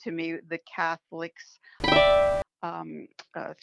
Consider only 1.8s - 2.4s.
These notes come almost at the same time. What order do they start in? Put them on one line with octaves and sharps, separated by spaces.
B5 G5 E5 D5